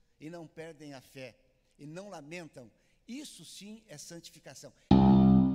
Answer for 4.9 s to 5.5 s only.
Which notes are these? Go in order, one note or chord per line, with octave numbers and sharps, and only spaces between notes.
C2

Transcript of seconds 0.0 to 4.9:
e não perdem a fé, e não lamentam. Isso sim é santificação.